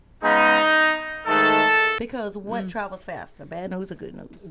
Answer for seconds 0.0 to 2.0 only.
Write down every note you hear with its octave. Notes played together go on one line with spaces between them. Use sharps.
C#3 G#3 B3 D#4
G#2 D#3 A3 A4